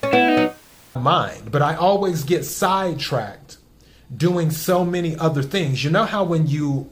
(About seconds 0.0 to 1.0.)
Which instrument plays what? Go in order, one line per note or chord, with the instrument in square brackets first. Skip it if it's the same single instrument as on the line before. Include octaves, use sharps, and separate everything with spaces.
[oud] C#4
[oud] B3 [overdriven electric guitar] E4
[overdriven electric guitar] D#4
[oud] F#3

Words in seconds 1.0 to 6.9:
mind, but I always get sidetracked doing so many other things. You know how when you